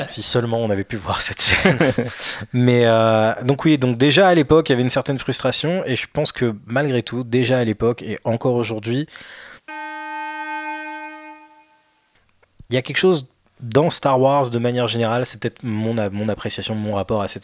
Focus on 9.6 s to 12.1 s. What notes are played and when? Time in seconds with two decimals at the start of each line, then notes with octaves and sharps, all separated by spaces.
9.69 D#4 A5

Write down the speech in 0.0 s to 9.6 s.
Si seulement on avait pu voir cette scène. Mais euh, donc oui, donc déjà à l'époque, il y avait une certaine frustration et je pense que malgré tout, déjà à l'époque et encore aujourd'hui,